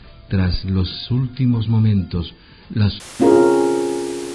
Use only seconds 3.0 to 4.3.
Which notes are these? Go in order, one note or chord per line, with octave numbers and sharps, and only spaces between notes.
C4 C#4 F4 G#4 A#4